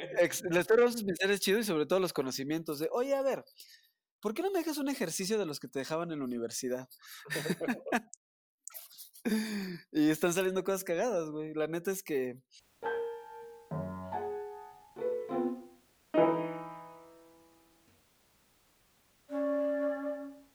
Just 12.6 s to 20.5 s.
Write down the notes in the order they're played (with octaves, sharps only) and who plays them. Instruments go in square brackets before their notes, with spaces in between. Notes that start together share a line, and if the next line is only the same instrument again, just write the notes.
[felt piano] A#4 G#5 A5 G6
F#2
G#4 F#5 G#5 A5
F#4 A4 B4
B3 C4 F4
[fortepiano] E3 D#4
[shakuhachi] C#4 [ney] D5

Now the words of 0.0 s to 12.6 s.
ex- le estoy robando sus pinceles chidos y sobre todo los conocimientos de, oye, a ver, ¿por qué no me dejas un ejercicio de los que te dejaban en la universidad? Y están saliendo cosas cagadas, güey. La neta es que